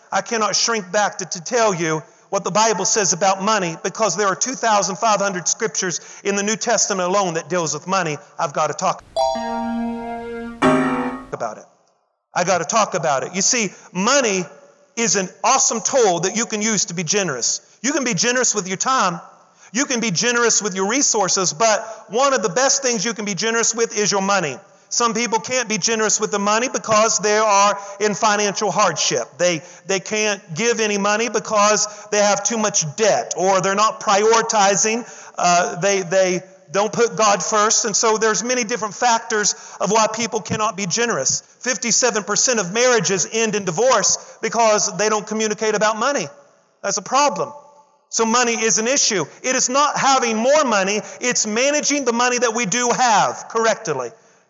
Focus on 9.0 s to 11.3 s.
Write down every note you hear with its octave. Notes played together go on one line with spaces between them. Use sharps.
E5 G5 A#5
A#3
G#1 B3 C4 G4 D#5 C#6 D#6